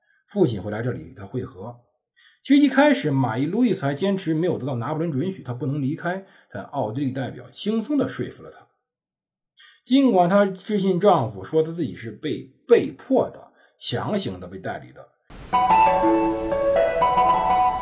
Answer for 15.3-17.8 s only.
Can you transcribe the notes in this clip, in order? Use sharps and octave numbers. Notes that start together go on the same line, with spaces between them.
F#5 B5
E5 A5
C#5
E4 A4
C#5
B4 E5
F#5 B5
F#5 B5
B5
E5 A5
F#5 B5